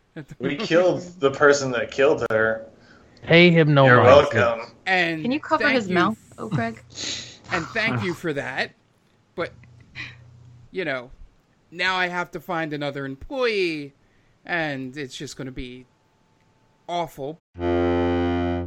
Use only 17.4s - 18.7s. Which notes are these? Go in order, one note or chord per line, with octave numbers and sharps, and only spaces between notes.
F2